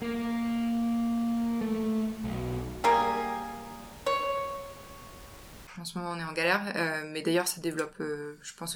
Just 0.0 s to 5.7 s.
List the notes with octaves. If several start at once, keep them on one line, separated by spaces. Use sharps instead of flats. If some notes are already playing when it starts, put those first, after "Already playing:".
A#3
A3
B1
G3 A#3 G#4
C#5